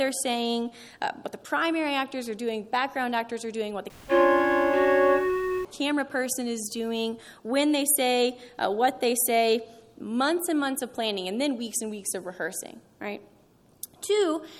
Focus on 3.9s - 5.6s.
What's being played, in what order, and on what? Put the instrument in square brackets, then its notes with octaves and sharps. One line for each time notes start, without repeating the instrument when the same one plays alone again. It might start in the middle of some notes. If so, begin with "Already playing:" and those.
[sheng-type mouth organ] C#4 D4 C#5 [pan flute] F4
[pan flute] F#4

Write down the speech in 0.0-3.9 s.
they're saying, uh, what the primary actors are doing, background actors are doing, what the